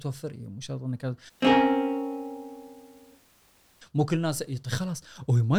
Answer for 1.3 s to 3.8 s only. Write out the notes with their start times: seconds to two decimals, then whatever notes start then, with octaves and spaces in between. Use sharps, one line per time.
1.42 C4 C#4 A#4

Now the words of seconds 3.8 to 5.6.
مو كل الناس إيه طيب خلاص. هو ما